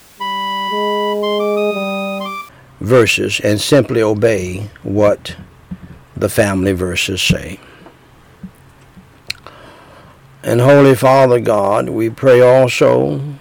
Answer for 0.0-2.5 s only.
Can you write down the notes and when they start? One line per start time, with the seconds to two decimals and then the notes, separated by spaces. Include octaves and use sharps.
0.20 G3 B5
0.71 G#3
1.23 C6
1.40 D6
1.57 D#6
1.73 G3
2.20 C6
2.25 D6